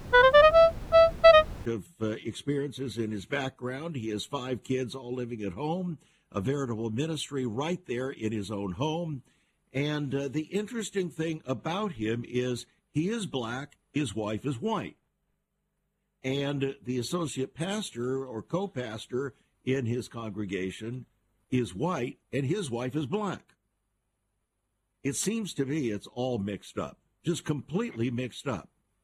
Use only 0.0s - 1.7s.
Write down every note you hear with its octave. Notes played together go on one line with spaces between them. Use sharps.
B4
C5
D5
D#5
E5
E5
E5
D#5